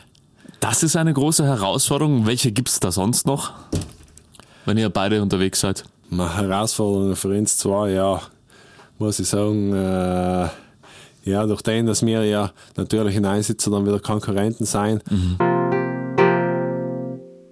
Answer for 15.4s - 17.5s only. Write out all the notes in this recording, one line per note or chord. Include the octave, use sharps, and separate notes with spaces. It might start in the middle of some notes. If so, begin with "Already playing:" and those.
Already playing: C3 F3 A#3 F4
G4
C3 F3 A#3 G4